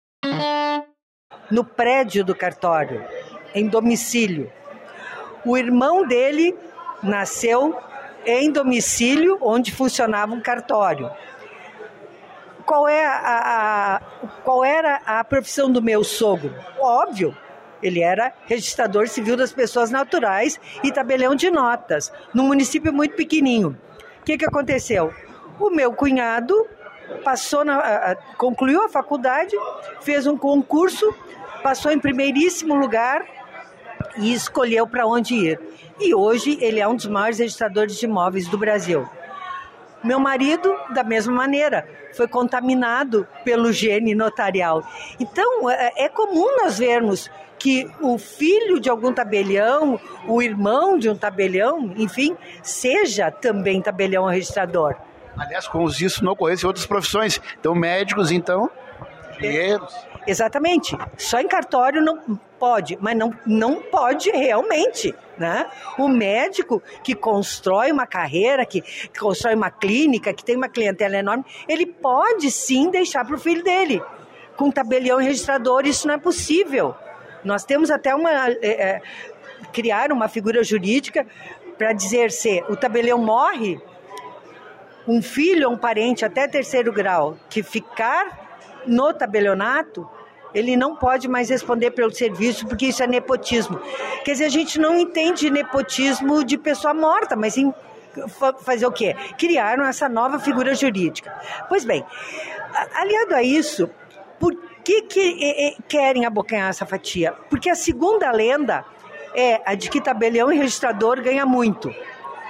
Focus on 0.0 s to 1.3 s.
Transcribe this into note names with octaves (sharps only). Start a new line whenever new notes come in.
C#4
D#3
D4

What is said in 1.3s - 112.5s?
no prédio do cartório, em domicílio. O irmão dele nasceu em domicílio onde funcionava um cartório. Qual, é a, a, qual era a profissão do meu sogro? Óbvio, ele era registrador civil das pessoas naturais e tabelião de notas, num município muito pequenininho. O que, que aconteceu? O meu cunhado passou na, concluiu a faculdade, fez um concurso, passou em primeiríssimo lugar e escolheu para onde ir. E hoje ele é um dos maiores registradores de imóveis do Brasil. Meu marido, da mesma maneira, foi contaminado pelo gene notarial. Então, é, é comum nós vermos que o filho de algum tabelião, o irmão de um tabelião, enfim, seja também tabelião registrador. Aliás, como se isso não ocorresse em outras profissões. Então, médicos, então, engenheiros. Exatamente. Só em cartório não pode, mas não, não pode realmente. Né? O médico que constrói uma carreira, que, que constrói uma clínica, que tem uma clientela enorme, ele pode sim deixar para o filho dele. Com tabelião e registrador, isso não é possível. Nós temos até uma. É, é, criar uma figura jurídica para dizer se o tabelião morre, um filho ou um parente até terceiro grau que ficar no tabelionato, ele não pode mais responder pelo serviço, porque isso é nepotismo. Quer dizer, a gente não entende nepotismo de pessoa morta, mas sim fazer o quê? Criaram essa nova figura jurídica. Pois bem, aliado a isso, por que, que querem abocanhar essa fatia? Porque a segunda lenda é a de que tabelião e registrador ganha muito.